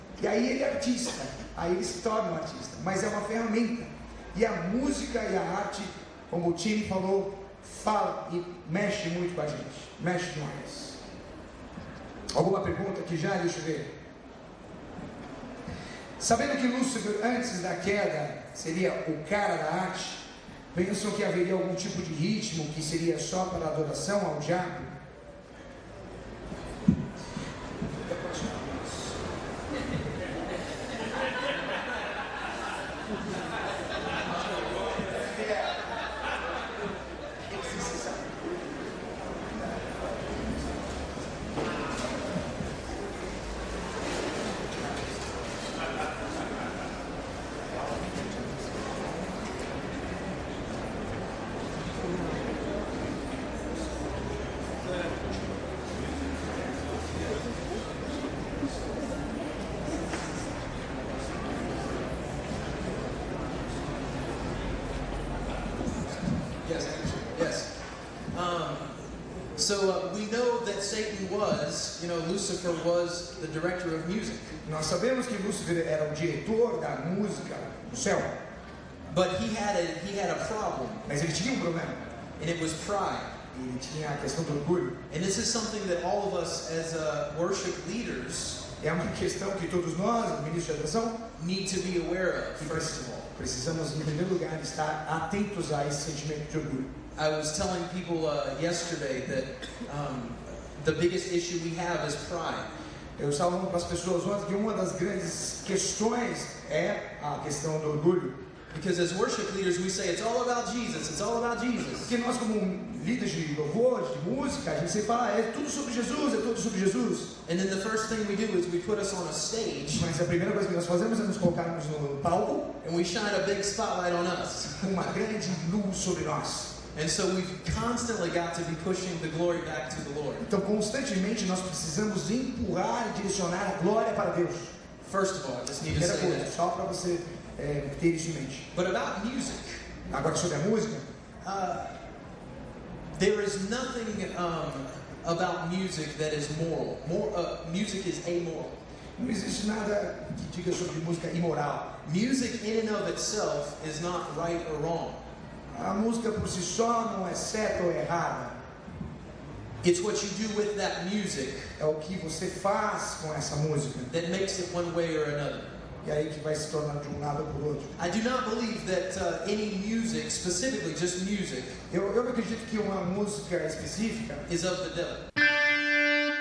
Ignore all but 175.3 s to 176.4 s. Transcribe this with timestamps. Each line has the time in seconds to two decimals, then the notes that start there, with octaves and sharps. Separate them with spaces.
175.38 D4 G6 A6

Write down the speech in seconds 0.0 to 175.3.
E aí ele é artista, aí ele se torna um artista, mas é uma ferramenta. E a música e a arte, como o time falou, fala e mexe muito com a gente, mexe demais. Alguma pergunta aqui já? Deixa eu ver. Sabendo que Lúcifer, antes da queda, seria o cara da arte, pensam que haveria algum tipo de ritmo que seria só para adoração ao diabo? So uh, we know that Satan was, you know, Lucifer was the director of music. Nós sabemos que Lúcifer era o diretor da música do céu, But he had a he had a problem, mas ele tinha um problema. and it was pride. Ele tinha a questão do orgulho. And this is something that all of us as uh, worship leaders É uma questão que todos nós, ministros de adoração, need to be aware of, first of all. precisamos, em primeiro lugar, estar atentos a esse sentimento de orgulho. I was telling people uh, yesterday that um, the biggest issue we have is pride. Eu estava falando para as pessoas ontem que uma das grandes questões é a questão do orgulho. Because as worship leaders, we say it's all about Jesus, it's all about Jesus. Porque nós, como líderes de louvor, de música, a gente sempre fala, é tudo sobre Jesus, é tudo sobre Jesus. And then the first thing we do is we put us on a stage Mas a primeira coisa que nós fazemos é nos colocarmos no palco and we shine a big spotlight on us. uma grande luz sobre nós. And so we've constantly got to be pushing the glory back to the Lord. Então, constantemente, nós precisamos empurrar e direcionar a glória para Deus. First of all, I just need to say coisa, that. só para você é, ter isso em mente. But about music, Agora, sobre a música, uh, there is nothing um, about music that is moral. More, uh, music is amoral. não existe nada que diga sobre música imoral. Music in and of itself is not right or wrong. A música por si só não é certa ou errada. It's what you do with that music É o que você faz com essa música. that makes it one way or another. E aí que vai se tornar de um lado ou por outro. I do not believe that uh, any music, specifically just music, Eu, eu acredito que uma música específica is of the devil.